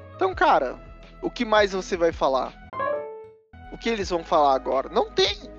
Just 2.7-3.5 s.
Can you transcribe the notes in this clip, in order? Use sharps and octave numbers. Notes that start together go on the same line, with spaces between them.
C6
C#5
D5
A4